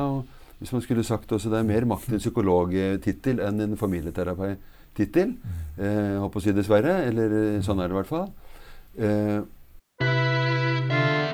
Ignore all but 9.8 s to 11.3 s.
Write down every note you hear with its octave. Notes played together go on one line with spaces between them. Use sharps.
C3 E4 B4
E2 D3 F4 E5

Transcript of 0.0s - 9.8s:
Og hvis man skulle sagt også det er mer makt i en psykologtittel enn en familieterapeutittel. Mm. Eh, håper å si dessverre, eller eh, sånn er det i hvert fall. Eh,